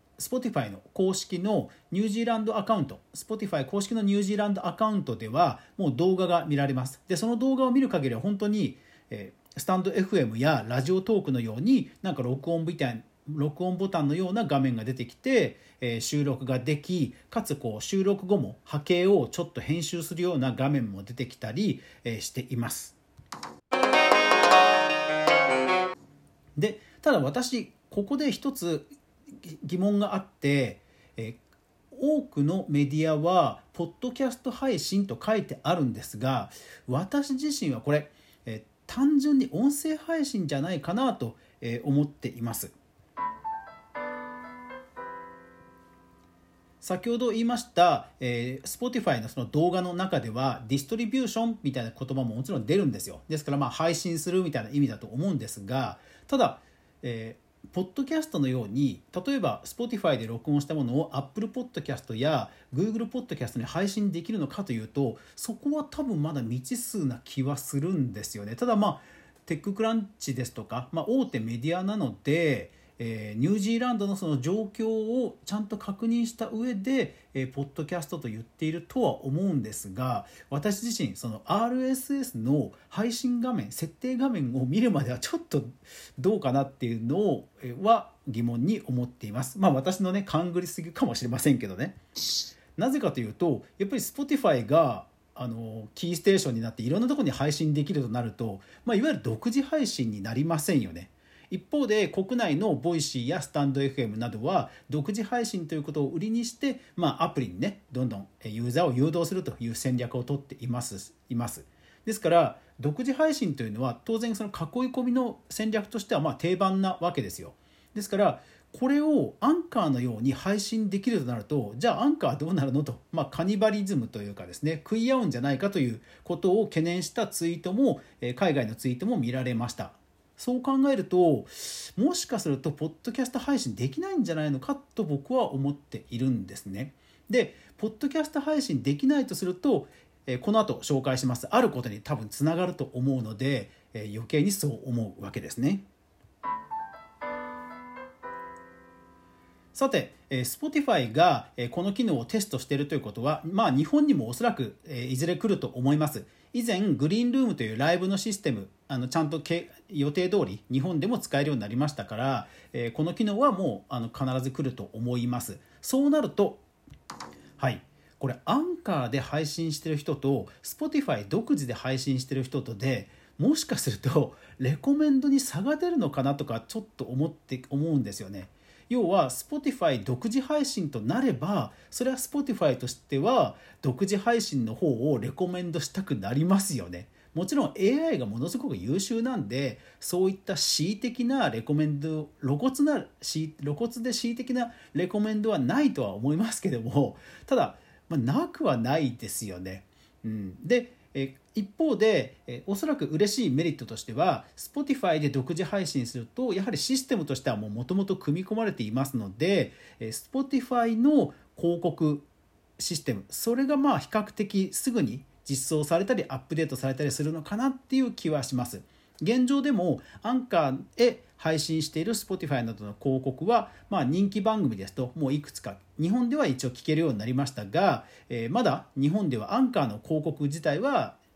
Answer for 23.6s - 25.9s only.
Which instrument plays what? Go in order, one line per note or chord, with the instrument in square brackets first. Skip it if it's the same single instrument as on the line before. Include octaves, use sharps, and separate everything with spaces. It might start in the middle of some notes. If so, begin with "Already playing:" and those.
[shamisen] F#3 [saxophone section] C4
[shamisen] G#3
[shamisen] F#3 [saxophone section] D#4
[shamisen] G#3 [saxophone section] D#4
[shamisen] F#3 [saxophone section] G#3
[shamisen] F3
[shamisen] F#3 [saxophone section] D#4
[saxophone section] D#3
D#4
D#3
[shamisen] F3 [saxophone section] C#4
[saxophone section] C3
F#3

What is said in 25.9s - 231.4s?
で、ただ私、ここで一つ疑問があって、えー、多くのメディアは、ポッドキャスト配信と書いてあるんですが、私自身はこれ、え単純に音声配信じゃないかなと思っています。先ほど言いました、えー、Spotify のその動画の中では、ディストリビューションみたいな言葉ももちろん出るんですよ。ですから、まあ、配信するみたいな意味だと思うんですが、ただ、えーポッドキャストのように、例えば Spotify で録音したものを Apple Podcast や Google Podcast に配信できるのかというと、そこは多分まだ未知数な気はするんですよね。ただまあ、テッククランチですとか、まあ、大手メディアなので、えー、ニュージーランドのその状況をちゃんと確認した上で、えー、ポッドキャストと言っているとは思うんですが、私自身、その RSS の配信画面、設定画面を見るまではちょっと どうかなっていうのを、えー、は疑問に思っています。まあ私のね、勘ぐりすぎかもしれませんけどね。なぜかというと、やっぱり Spotify があの、キーステーションになっていろんなところに配信できるとなると、まあ、いわゆる独自配信になりませんよね。一方で国内のボイシーやスタンド FM などは独自配信ということを売りにして、まあ、アプリにねどんどんユーザーを誘導するという戦略をとっていますいます ですから独自配信というのは当然その囲い込みの戦略としてはまあ定番なわけですよですからこれをアンカーのように配信できるとなると、じゃあアンカーはどうなるのと、まあ、カニバリズムというかですね、食い合うんじゃないかということを懸念したツイートも、海外のツイートも見られました。そう考えると、もしかすると、ポッドキャスト配信できないんじゃないのかと僕は思っているんですね。で、ポッドキャスト配信できないとすると、えこの後紹介します、あることに多分つながると思うので、え余計にそう思うわけですね。さて、Spotify が、この機能をテストしているということは、まあ日本にもおそらく、いずれ来ると思います。以前、グリーンルームというライブのシステム、あのちゃんと予定通り日本でも使えるようになりましたから、えー、この機能はもうあの必ず来ると思います。そうなると、はい。これアンカーで配信してる人と Spotify 独自で配信してる人とでもしかするとレコメンドに差が出るのかなとかちょっと思って思うんですよね。要は Spotify 独自配信となればそれは Spotify としては独自配信の方をレコメンドしたくなりますよね。もちろん AI がものすごく優秀なんでそういった恣意的なレコメンド露骨な露骨で恣意的なレコメンドはないとは思いますけどもただ、まあ、なくはないですよね。うん、でえ一方で、えおそらく嬉しいメリットとしては Spotify で独自配信するとやはりシステムとしてはもともと組み込まれていますので、え Spotify の広告 システムそれがまあ比較的すぐに実装されたりアップデートされたりするのかなっていう気はします。現状でもアンカーへ配信している Spotify などの広告は、まあ、人気番組ですともういくつか日本では一応聞けるようになりましたが、えー、まだ日本ではアンカーの広告自体は